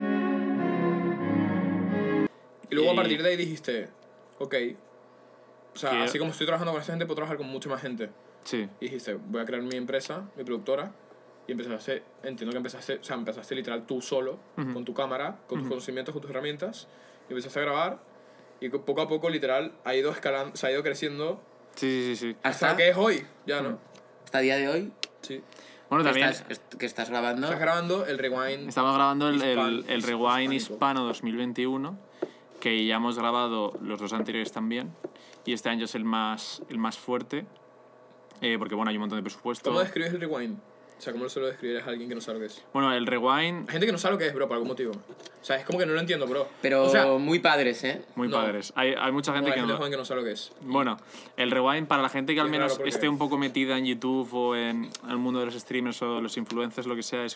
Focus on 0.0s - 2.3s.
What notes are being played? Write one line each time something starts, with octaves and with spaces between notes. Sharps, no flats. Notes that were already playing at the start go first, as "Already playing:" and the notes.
Already playing: G#3 C#4 F#4
C#3 F3 G#3 B3 F4
G#2 D#3 F#3 C#4
D#3 G#3 C#4 G#4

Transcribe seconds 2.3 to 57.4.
Y luego a y- partir de ahí dijiste, ok, o sea, Quiero- así como estoy trabajando con esta gente, puedo trabajar con mucha más gente. Sí, Y dijiste, voy a crear mi empresa, mi productora, y empezaste, entiendo que empezaste, o sea, empezaste literal tú solo, con tu cámara, con tus conocimientos, con tus herramientas, y empezaste a grabar, y co- poco a poco, literal, ha ido escalando, se ha ido creciendo, sí, sí, sí. hasta Hasta, que es hoy, ya, ¿no? hasta el día de hoy. Sí. Bueno, también estás, que estás grabando. Estás grabando el rewind. estamos grabando el, el, el Rewind hispánico. Hispano 2021, que ya hemos grabado los dos anteriores también, y este año es el más, el más fuerte, eh, porque bueno, hay un montón de presupuesto. ¿Cómo describes el rewind? O sea, ¿cómo se lo describes a alguien que no sabe lo que es? Bueno, el Rewind, Hay gente que no sabe lo que es, bro, por algún motivo. O sea, es como que no lo entiendo, bro. Pero o sea, muy padres, ¿eh? muy No. padres. Hay, hay mucha no, gente hay que gente no... joven que no sabe lo que es. Bueno, el rewind para la gente que al Es menos porque- esté un poco metida en YouTube o en el mundo de los streamers o los influencers, lo que sea, es